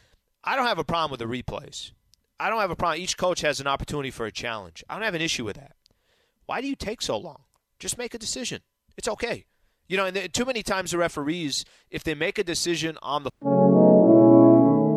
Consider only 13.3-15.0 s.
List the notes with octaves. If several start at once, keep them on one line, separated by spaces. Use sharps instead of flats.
C#3 F#3 A3 C#4
B3 D#4
B2 G#3 C#4 E4
A3
D#3